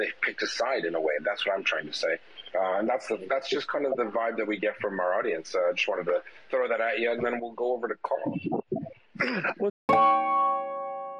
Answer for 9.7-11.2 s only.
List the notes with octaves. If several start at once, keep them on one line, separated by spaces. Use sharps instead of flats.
C#5 G5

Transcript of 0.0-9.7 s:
they picked a side in a way. That's what I'm trying to say. Uh, and that's the, that's just kind of the vibe that we get from our audience. I uh, just wanted to throw that at you, and then we'll go over to Carl. Well,